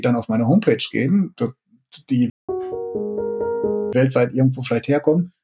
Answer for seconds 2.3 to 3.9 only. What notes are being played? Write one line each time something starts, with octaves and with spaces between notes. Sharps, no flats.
F#4
A#4
G#3
A#4
A#4
G#3